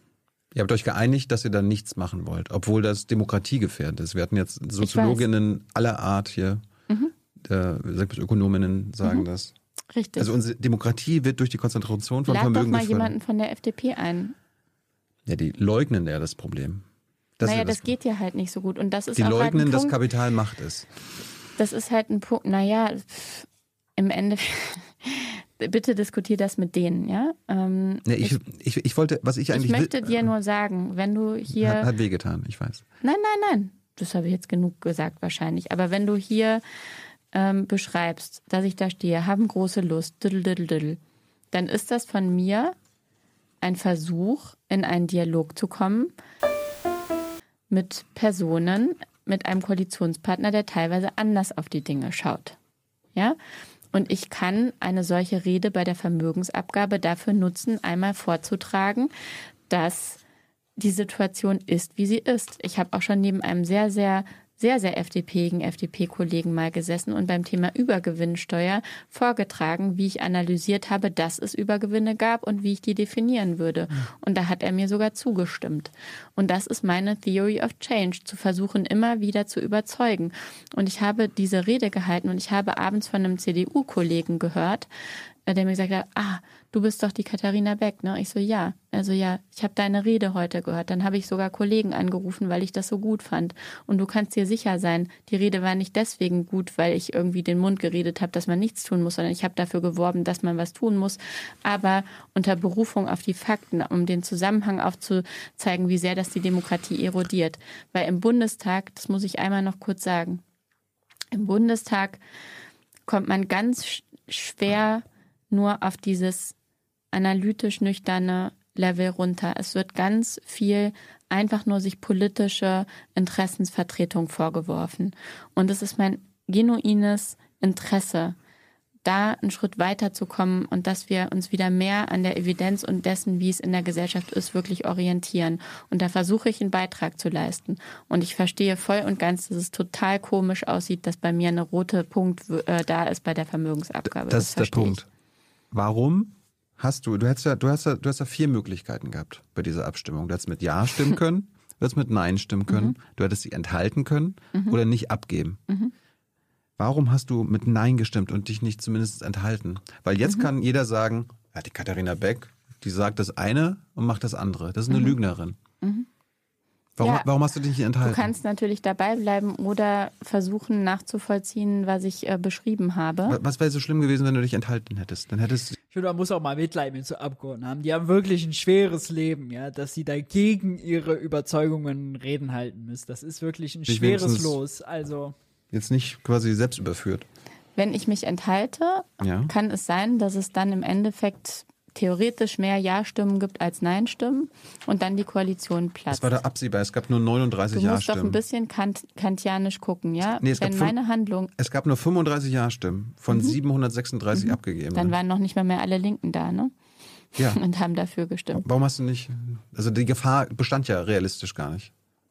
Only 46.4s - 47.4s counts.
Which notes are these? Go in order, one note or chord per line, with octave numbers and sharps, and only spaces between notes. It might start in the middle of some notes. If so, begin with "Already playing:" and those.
D5
F4
E4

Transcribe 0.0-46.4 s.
Ihr habt euch geeinigt, dass ihr da nichts machen wollt, obwohl das demokratiegefährdend ist. Wir hatten jetzt Soziologinnen aller Art hier, mhm. äh, Ökonominnen sagen mhm. das. Richtig. Also unsere Demokratie wird durch die Konzentration von Lad Vermögen doch mal gefördert. jemanden von der FDP ein. Ja, die leugnen ja das Problem. Das naja, das, das geht ja halt nicht so gut. Und das ist die auch leugnen, halt dass Kapital Macht ist. Das ist halt ein Punkt, naja, im Endeffekt bitte diskutier das mit denen, ja? Ähm, nee, ich, ich, ich, wollte, was ich eigentlich. Ich möchte dir nur sagen, wenn du hier. Hat, hat wehgetan, ich weiß. Nein, nein, nein. Das habe ich jetzt genug gesagt wahrscheinlich. Aber wenn du hier ähm, beschreibst, dass ich da stehe, haben große Lust, diddle, diddle, diddle, dann ist das von mir ein Versuch, in einen Dialog zu kommen